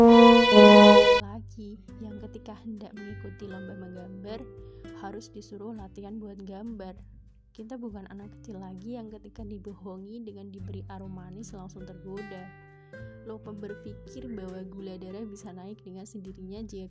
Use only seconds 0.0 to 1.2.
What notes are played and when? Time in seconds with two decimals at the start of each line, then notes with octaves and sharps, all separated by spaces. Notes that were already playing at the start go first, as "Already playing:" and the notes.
Already playing: A#3
0.09 B4
0.53 G#3